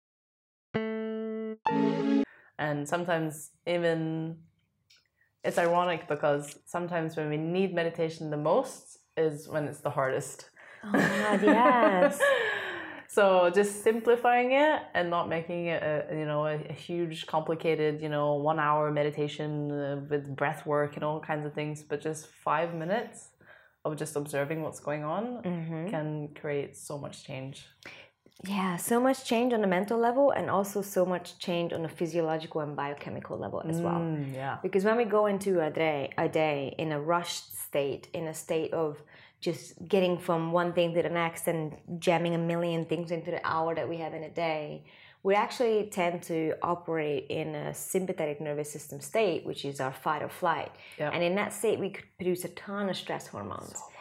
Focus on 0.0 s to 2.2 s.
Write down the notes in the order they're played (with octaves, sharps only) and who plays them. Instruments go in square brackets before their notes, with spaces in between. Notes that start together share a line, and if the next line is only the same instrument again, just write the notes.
[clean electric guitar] A3
[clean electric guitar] E3 A#4 A5 [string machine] A3 C#4 G#4